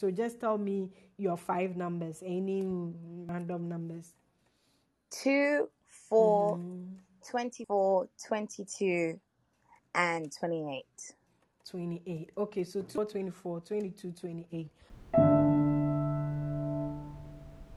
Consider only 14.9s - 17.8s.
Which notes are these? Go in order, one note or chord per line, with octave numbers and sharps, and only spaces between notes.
D3 E5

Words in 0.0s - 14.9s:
So, just tell me your five numbers, any random numbers. Two, 4, mm-hmm. 24, 22, and 28. 28. Okay, so 2, 24, 22, 28.